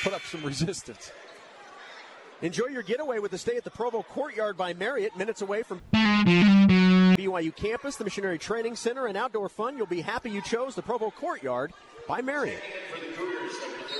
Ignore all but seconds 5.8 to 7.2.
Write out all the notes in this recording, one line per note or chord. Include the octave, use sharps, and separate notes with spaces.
A3
G#3
F3
G#3
G3
F#3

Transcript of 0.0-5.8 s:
put up some resistance. Enjoy your getaway with a stay at the Provo Courtyard by Marriott, minutes away from